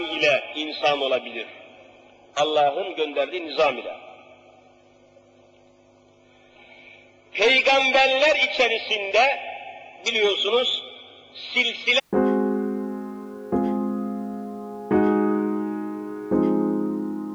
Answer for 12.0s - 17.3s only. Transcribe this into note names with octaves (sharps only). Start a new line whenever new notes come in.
G#3 C4 F#4 C5
G#3 C4 F4 G#4
G#3 D#4 F#4
F3 G#3 C4 D#4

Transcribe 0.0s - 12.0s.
ile insan olabilir. Allah'ın gönderdiği nizam ile. Peygamberler içerisinde biliyorsunuz silsile